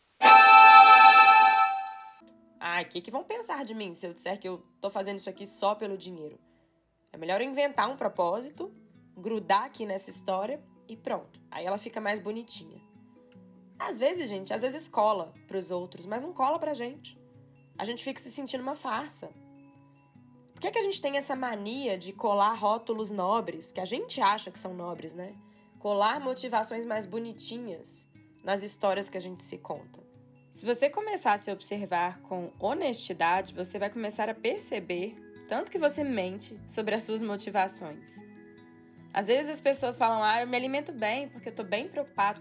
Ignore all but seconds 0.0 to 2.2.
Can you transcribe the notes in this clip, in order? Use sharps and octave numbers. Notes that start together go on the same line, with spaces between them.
G5 A5 E6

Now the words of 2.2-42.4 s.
Ah, o que, que vão pensar de mim se eu disser que eu tô fazendo isso aqui só pelo dinheiro? É melhor inventar um propósito, grudar aqui nessa história e pronto. Aí ela fica mais bonitinha. Às vezes, gente, às vezes cola pros outros, mas não cola pra gente. A gente fica se sentindo uma farsa. Por que, é que a gente tem essa mania de colar rótulos nobres, que a gente acha que são nobres, né? Colar motivações mais bonitinhas nas histórias que a gente se conta. Se você começar a se observar com honestidade, você vai começar a perceber tanto que você mente sobre as suas motivações. Às vezes as pessoas falam: "Ah, eu me alimento bem porque eu tô bem preocupado